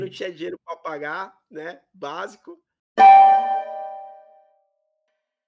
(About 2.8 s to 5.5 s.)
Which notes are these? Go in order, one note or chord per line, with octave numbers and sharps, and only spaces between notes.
D5 D#5 G5 B5